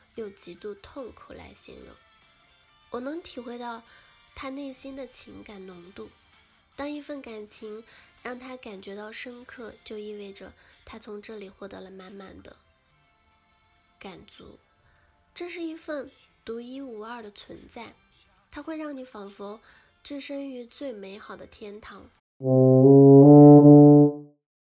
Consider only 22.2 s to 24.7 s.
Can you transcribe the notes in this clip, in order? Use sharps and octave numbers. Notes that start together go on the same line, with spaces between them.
C3
C#3
D3
D3